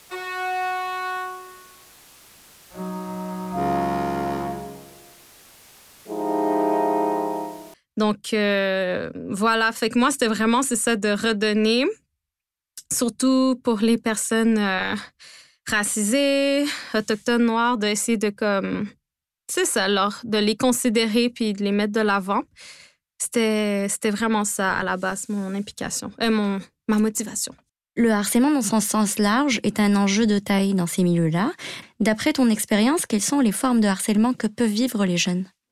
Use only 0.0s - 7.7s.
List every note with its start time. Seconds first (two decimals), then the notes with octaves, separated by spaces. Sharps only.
0.11 F#4
2.72 F#3 D#4
3.53 C#2 F5
6.07 F3 G#3 D#4 E4 G4